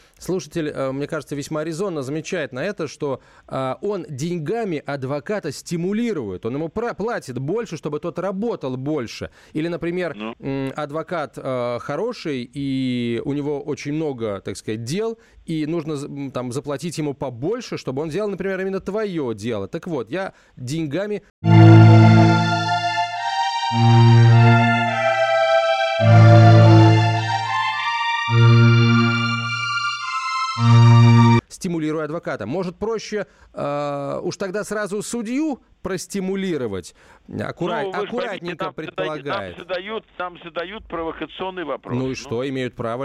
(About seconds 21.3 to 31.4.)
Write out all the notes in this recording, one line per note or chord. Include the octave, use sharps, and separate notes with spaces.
A2 E3 F5 A5
G5 A#5
A#2 G5 A#5
F5 A5
E5 G5
A2 E3 D5 F5
F5 A5
G5 A#5
A5 C6
A#5 D6
A#2 D6 F6
D6 F6
C6 E6
A#2 A#5 D6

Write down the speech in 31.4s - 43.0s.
стимулирую адвоката. Может, проще э, уж тогда сразу судью простимулировать, аккурат, ну, аккуратненько нам предполагает. Нам задают, нам задают провокационный вопрос. Ну и что, ну. имеют право,